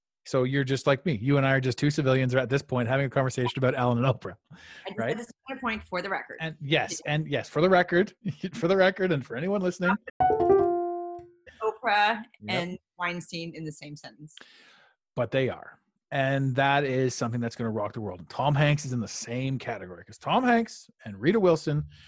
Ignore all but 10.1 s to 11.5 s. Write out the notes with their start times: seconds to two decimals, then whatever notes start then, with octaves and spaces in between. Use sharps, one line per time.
10.20 F#5
10.30 A4
10.40 F4
10.49 G4
10.59 F4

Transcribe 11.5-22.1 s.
Oprah Yep. and Weinstein in the same sentence. but they are. And that is something that's going to rock the world. And Tom Hanks is in the same category because Tom Hanks and Rita Wilson